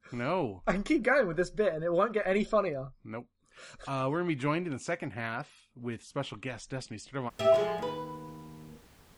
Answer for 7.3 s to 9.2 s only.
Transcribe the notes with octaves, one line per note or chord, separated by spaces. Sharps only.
G4 E5
D3 F3 G#3
D#2 B4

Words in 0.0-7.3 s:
No. I can keep going with this bit and it won't get any funnier. Nope. Uh, we're gonna be joined in the second half with special guest Destiny Stern.